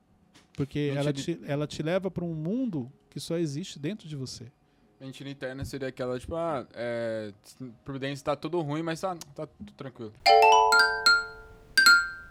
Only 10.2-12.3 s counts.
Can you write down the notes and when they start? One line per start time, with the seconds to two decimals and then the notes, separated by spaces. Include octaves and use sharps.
10.26 A4 D5 F5 G5
10.42 A5
10.52 B5
10.72 F6
10.79 G6
11.06 F6
11.77 G6
11.86 F6